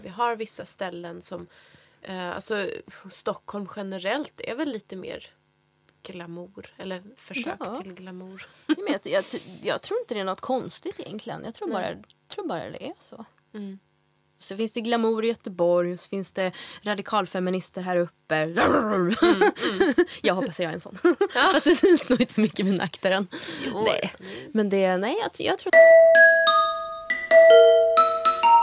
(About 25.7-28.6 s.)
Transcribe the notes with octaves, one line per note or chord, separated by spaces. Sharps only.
E5
G#6
D#6
B6
E5
A#4
E6
E6
A#5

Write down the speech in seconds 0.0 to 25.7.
vi har vissa ställen som eh, alltså Stockholm generellt är väl lite mer glamour eller försök Ja. till glamour. Men jag, jag, jag tror inte det är något konstigt egentligen. Jag tror bara, tror bara det är så. Mm. Så finns det glamour i Göteborg, så finns det radikalfeminister här uppe. Mm, jag hoppas jag är en sån. Fast det syns nog inte så mycket i mina aktaren. Jo, Nej. mm. Men det, nej, jag, jag tror